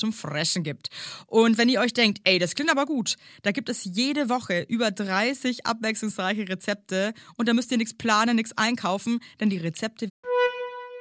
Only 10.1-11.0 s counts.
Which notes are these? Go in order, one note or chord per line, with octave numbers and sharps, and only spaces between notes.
B4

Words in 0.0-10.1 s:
zum Fressen gibt. Und wenn ihr euch denkt, ey, das klingt aber gut, da gibt es jede Woche über 30 abwechslungsreiche Rezepte und da müsst ihr nichts planen, nichts einkaufen, denn die Rezepte